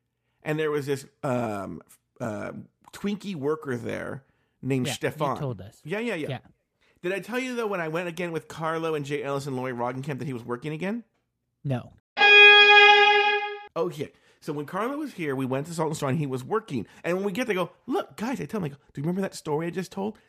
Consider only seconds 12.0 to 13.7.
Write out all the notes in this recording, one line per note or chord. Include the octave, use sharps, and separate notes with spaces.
G#4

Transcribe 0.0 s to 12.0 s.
And there was this um, uh, Twinkie worker there named Yeah, Stefan. told us. Yeah, yeah, yeah, Yeah. Did I tell you though when I went again with Carlo and Jay Ellis and Lori Roggenkamp that he was working again? No.